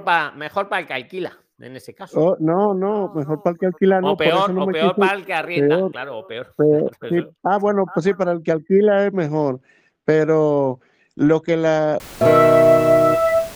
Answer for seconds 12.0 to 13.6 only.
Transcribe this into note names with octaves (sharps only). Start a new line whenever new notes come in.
B2 D#3 E5